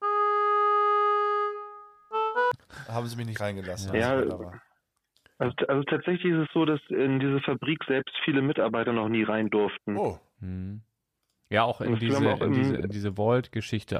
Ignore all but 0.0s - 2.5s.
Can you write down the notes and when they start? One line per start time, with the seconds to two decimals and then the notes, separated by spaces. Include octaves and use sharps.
0.03 G#4
2.13 A4
2.36 B4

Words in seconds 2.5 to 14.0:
Da haben sie mich nicht reingelassen. Ja. Also, aber- Also, also tatsächlich ist es so, dass in diese Fabrik selbst viele Mitarbeiter noch nie rein durften. Oh, Hm. Ja, auch in diese, auch in diese, in diese Vault-Geschichte.